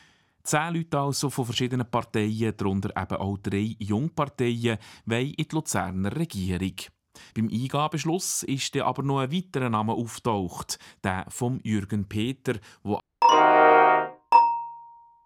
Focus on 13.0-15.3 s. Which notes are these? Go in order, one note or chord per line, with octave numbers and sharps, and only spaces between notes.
A#5
C3 D#3 A#3 D#4 F#4 C6
A#5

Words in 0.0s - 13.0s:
Zehn Leute also von verschiedenen Parteien, darunter eben auch drei Jungparteien, wollen in die Luzerner Regierung. Beim Eingabeschluss ist dann aber noch ein weiterer Name auftaucht, der von Jürgen Peter, der